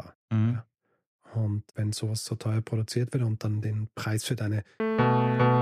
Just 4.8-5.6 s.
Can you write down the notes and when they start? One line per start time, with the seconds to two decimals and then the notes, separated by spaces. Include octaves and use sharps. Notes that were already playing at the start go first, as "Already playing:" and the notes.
Already playing: A3
4.98 B2
5.40 B2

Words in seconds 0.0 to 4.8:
war. Mhm. Ja. Und wenn sowas so teuer produziert wird und dann den Preis für deine